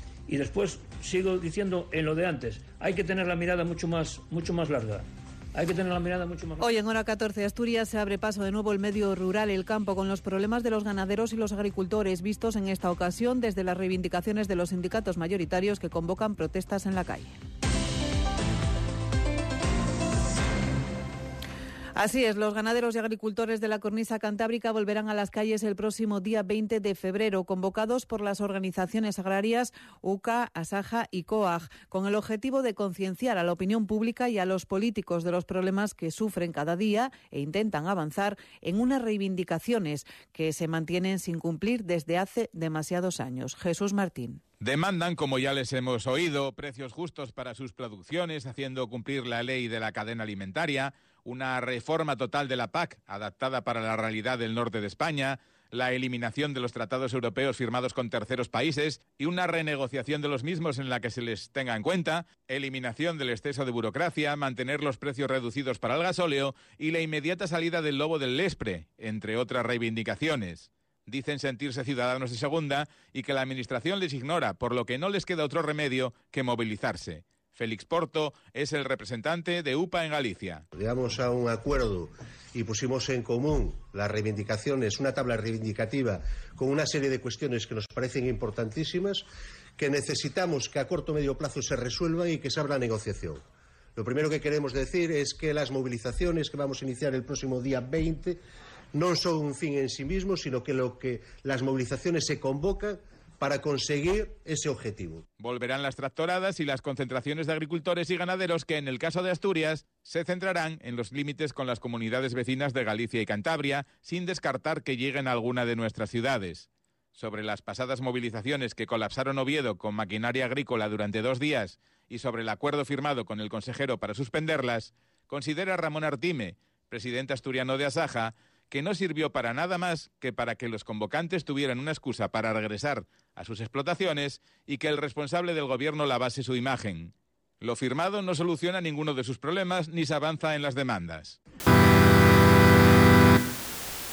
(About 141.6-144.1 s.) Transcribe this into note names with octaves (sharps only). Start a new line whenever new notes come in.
E2 G2 B2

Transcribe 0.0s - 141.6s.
Y después sigo diciendo en lo de antes, hay que tener la mirada mucho más, mucho más larga. Hay que tener la mirada mucho más. Hoy en hora 14 Asturias se abre paso de nuevo el medio rural, el campo, con los problemas de los ganaderos y los agricultores vistos en esta ocasión desde las reivindicaciones de los sindicatos mayoritarios que convocan protestas en la calle. Así es, los ganaderos y agricultores de la cornisa cantábrica volverán a las calles el próximo día 20 de febrero, convocados por las organizaciones agrarias UCA, ASAJA y COAG, con el objetivo de concienciar a la opinión pública y a los políticos de los problemas que sufren cada día e intentan avanzar en unas reivindicaciones que se mantienen sin cumplir desde hace demasiados años. Jesús Martín. Demandan, como ya les hemos oído, precios justos para sus producciones, haciendo cumplir la ley de la cadena alimentaria, una reforma total de la PAC adaptada para la realidad del norte de España, la eliminación de los tratados europeos firmados con terceros países y una renegociación de los mismos en la que se les tenga en cuenta, eliminación del exceso de burocracia, mantener los precios reducidos para el gasóleo y la inmediata salida del lobo del Lespre, entre otras reivindicaciones. Dicen sentirse ciudadanos de segunda y que la Administración les ignora, por lo que no les queda otro remedio que movilizarse. Félix Porto es el representante de UPA en Galicia. Llegamos a un acuerdo y pusimos en común las reivindicaciones, una tabla reivindicativa con una serie de cuestiones que nos parecen importantísimas, que necesitamos que a corto o medio plazo se resuelvan y que se abra negociación. Lo primero que queremos decir es que las movilizaciones que vamos a iniciar el próximo día 20 no son un fin en sí mismo, sino que lo que las movilizaciones se convocan para conseguir ese objetivo. Volverán las tractoradas y las concentraciones de agricultores y ganaderos que, en el caso de Asturias, se centrarán en los límites con las comunidades vecinas de Galicia y Cantabria, sin descartar que lleguen a alguna de nuestras ciudades. Sobre las pasadas movilizaciones que colapsaron Oviedo con maquinaria agrícola durante dos días y sobre el acuerdo firmado con el consejero para suspenderlas, considera Ramón Artime, presidente asturiano de Asaja, que no sirvió para nada más que para que los convocantes tuvieran una excusa para regresar a sus explotaciones y que el responsable del gobierno lavase su imagen. Lo firmado no soluciona ninguno de sus problemas ni se avanza en las demandas.